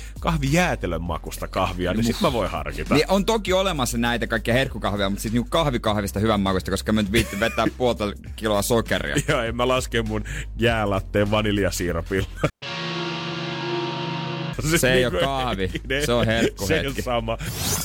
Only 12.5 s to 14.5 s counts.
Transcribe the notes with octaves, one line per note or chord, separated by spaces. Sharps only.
C#3 E3 A#3 F4